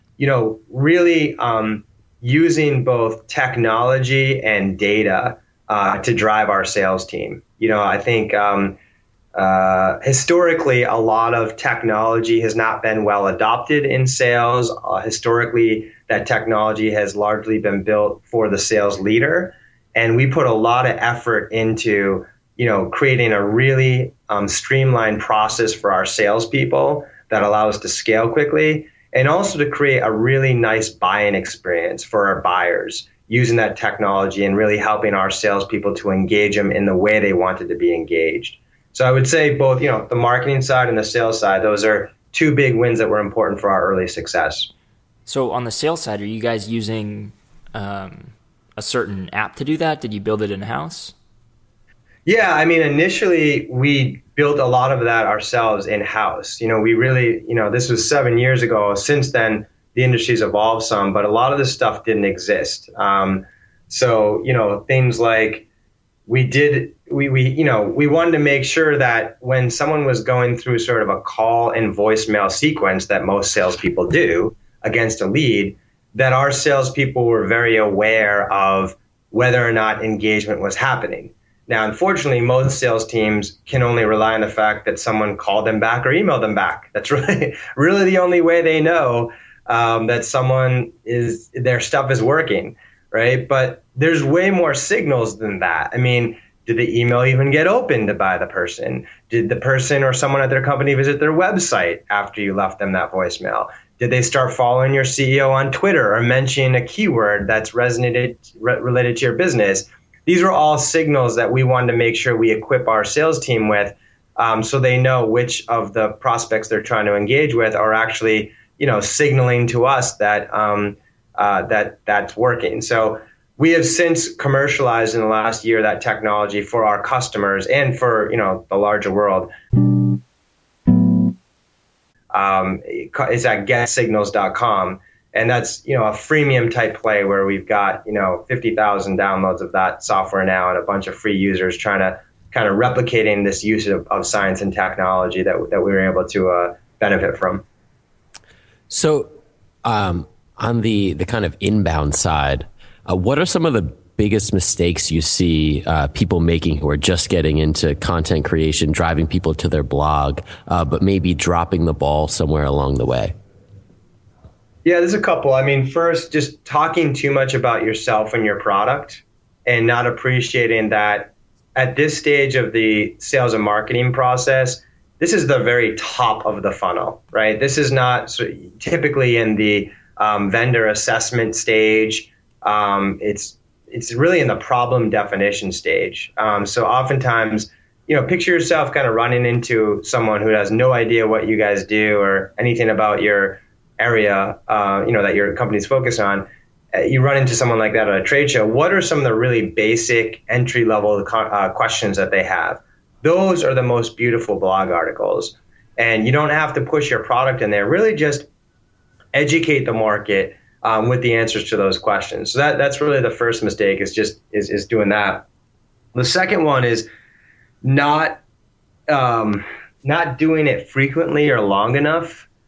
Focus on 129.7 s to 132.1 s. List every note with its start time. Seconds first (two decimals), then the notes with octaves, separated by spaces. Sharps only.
129.73 B2 G3 D4
130.87 A2 F#3 B3